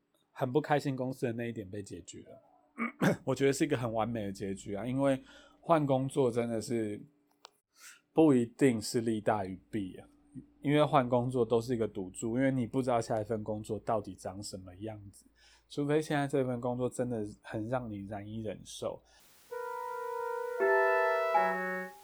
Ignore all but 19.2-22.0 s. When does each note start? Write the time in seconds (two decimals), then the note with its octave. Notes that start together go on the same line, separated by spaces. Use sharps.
19.52 A#4 B4
20.60 G4 E5 A5
21.34 F#3 F#4 C#5 G#5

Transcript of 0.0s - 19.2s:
很不开心公司的那一点被解决了，我觉得是一个很完美的结局啊，因为换工作真的是不一定是利大于弊啊。因为换工作都是一个赌注，因为你不知道下一份工作到底长什么样子，除非现在这份工作真的很让你难以忍受，